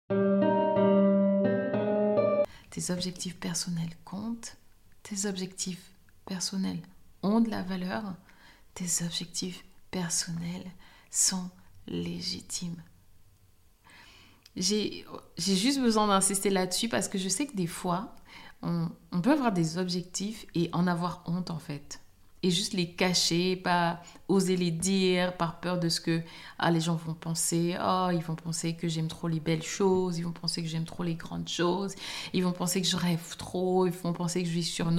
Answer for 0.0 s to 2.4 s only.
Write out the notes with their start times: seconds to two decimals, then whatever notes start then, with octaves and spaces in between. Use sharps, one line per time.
0.10 G3
0.42 D#4
0.76 G3
1.44 C4
1.73 G#3
2.17 D5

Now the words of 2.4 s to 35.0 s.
Tes objectifs personnels comptent, tes objectifs personnels ont de la valeur, tes objectifs personnels sont légitime. J'ai juste besoin d'insister là-dessus parce que je sais que des fois, on, peut avoir des objectifs et en avoir honte en fait. Et juste les cacher, pas oser les dire par peur de ce que ah, les gens vont penser. Oh, ils vont penser que j'aime trop les belles choses, ils vont penser que j'aime trop les grandes choses, ils vont penser que je rêve trop, ils vont penser que je vis sur une